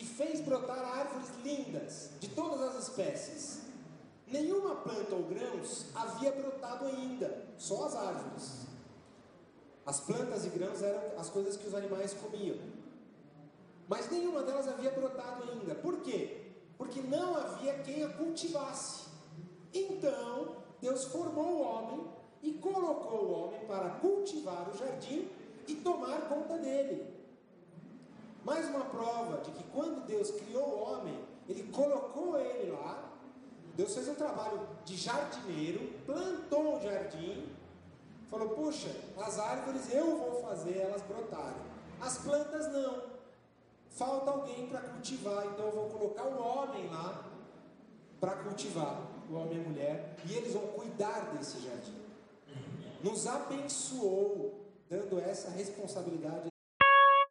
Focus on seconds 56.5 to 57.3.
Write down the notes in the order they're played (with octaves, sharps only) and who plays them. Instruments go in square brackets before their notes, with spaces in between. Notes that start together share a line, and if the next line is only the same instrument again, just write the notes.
[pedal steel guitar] C#5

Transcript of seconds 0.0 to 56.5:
fez brotar árvores lindas, de todas as espécies. Nenhuma planta ou grãos havia brotado ainda, só as árvores. As plantas e grãos eram as coisas que os animais comiam. Mas nenhuma delas havia brotado ainda. Por quê? Porque não havia quem a cultivasse. Então, Deus formou o homem e colocou o homem para cultivar o jardim e tomar conta dele. Mais uma prova de que quando Deus criou o homem, ele colocou ele lá. Deus fez um trabalho de jardineiro, plantou um jardim, falou: Puxa, as árvores eu vou fazer elas brotarem, as plantas não. Falta alguém para cultivar, então eu vou colocar o homem lá para cultivar, o homem e a mulher, e eles vão cuidar desse jardim. Nos abençoou dando essa responsabilidade,